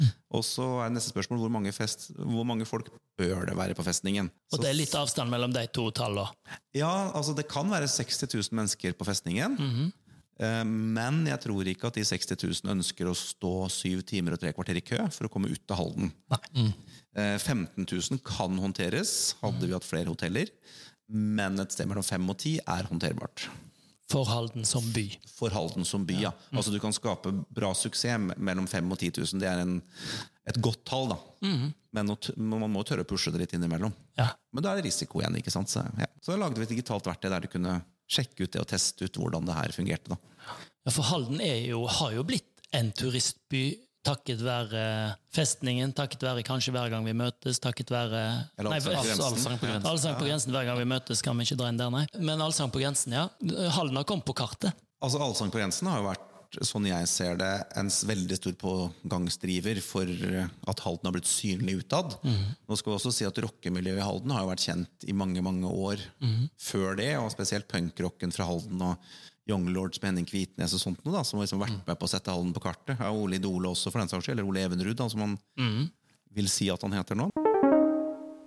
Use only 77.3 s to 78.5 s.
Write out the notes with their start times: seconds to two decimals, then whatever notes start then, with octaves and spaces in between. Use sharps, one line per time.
77.36 D#4
77.45 A4
77.54 G4
77.63 C#4
77.72 D#4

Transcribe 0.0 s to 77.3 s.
Og så er neste spørsmål hvor mange, fest, hvor mange folk bør det være på festningen. Og det er litt avstand mellom de to tallene. Ja, altså Det kan være 60 000 mennesker på festningen. Eh, Men jeg tror ikke at de 60 000 ønsker å stå syv timer og tre kvarter i kø for å komme ut til Halden. Eh, 15 000 kan håndteres, hadde vi hatt flere hoteller. Men et sted mellom fem og ti er håndterbart. For Halden som by. For Halden som by, ja. Altså Du kan skape bra suksess mellom 5 og 10 000. Det er en, et godt tall, da. Men men man må tørre å pushe det litt innimellom. Ja. Men da er det risiko igjen. ikke sant? Så, ja. så da lagde vi et digitalt verktøy der du kunne sjekke ut det og teste ut hvordan det her fungerte. da. Ja, for Halden er jo, har jo blitt en turistby takket være festningen, takket være kanskje hver gang vi møtes, takket være Eller Allsang på grensen. Allsang på grensen. Allsang på grensen hver gang vi møtes, kan vi ikke dra inn der, nei. Men Allsang på grensen, ja. Halden har kommet på kartet. Altså Allsang på grensen har jo vært, sånn jeg ser det, en veldig stor pågangsdriver for at Halden har blitt synlig utad. Nå skal vi også si at rockemiljøet i Halden har jo vært kjent i mange mange år før det, og spesielt punkrocken fra Halden og Young Lords med Henning Kvitnes og sånt da, som har liksom vært med på å sette Halden på kartet. Ja, Ole Idole også, for den saks skyld. Eller Ole Evenrud, da, som han vil si at han heter nå.